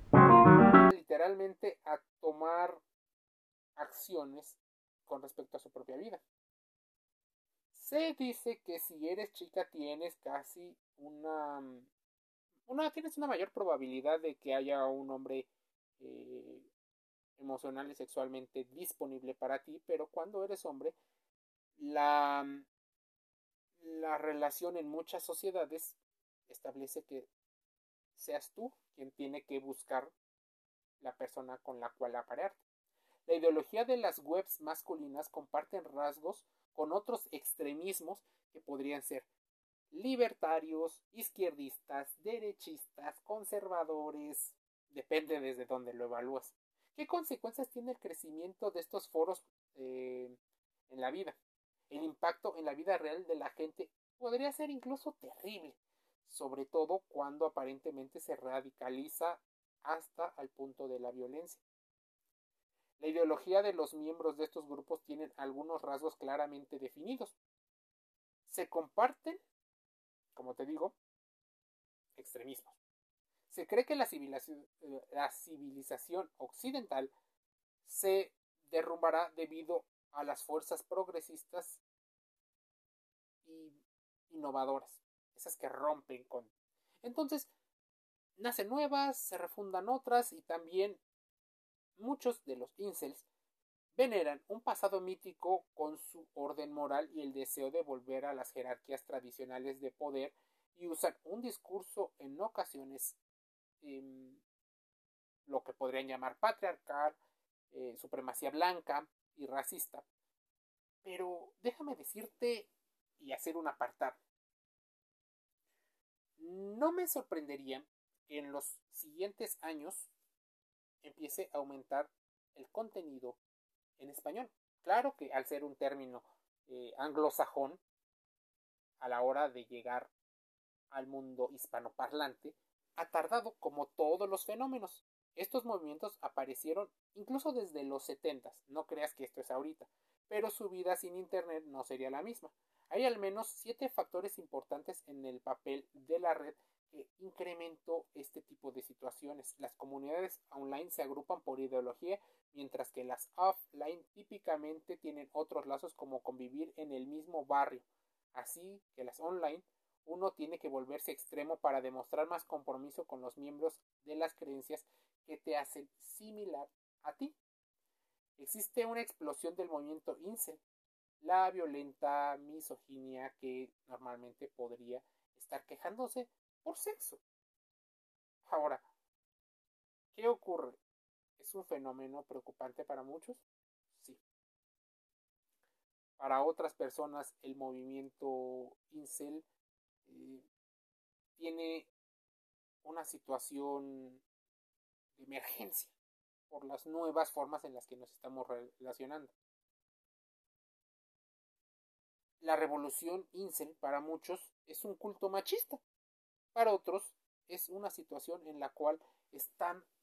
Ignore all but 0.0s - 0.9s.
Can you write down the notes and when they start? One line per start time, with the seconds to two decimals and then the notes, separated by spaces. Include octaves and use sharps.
0.13 C#3 F#3 G#3 C4
0.29 A#3 F4
0.45 D#3 F#3
0.58 G3 A#3 G4
0.73 F#3 C#4 G4 E5